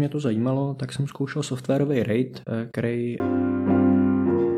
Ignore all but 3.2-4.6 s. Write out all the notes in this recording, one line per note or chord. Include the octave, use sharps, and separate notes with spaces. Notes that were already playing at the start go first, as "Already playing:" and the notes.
Already playing: G2 G3 C4 F4
G2 G3 C4 F4
F2 C#3 F3 A#3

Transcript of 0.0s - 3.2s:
mě to zajímalo, tak jsem zkoušel softwarový RAID, který